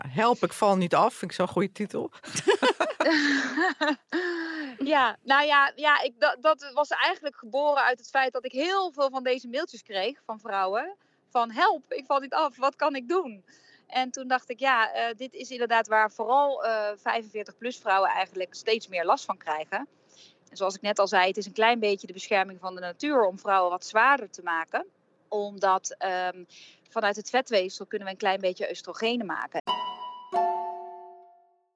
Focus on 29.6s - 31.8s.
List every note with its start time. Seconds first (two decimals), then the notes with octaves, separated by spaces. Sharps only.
29.67 A#5 B5
30.32 F#4 F5 A5